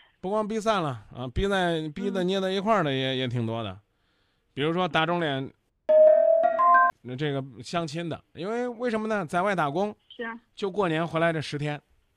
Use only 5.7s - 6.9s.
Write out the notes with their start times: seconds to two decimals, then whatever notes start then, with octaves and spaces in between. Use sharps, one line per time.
5.89 D#5
6.07 E5
6.43 F5
6.59 C6
6.74 G6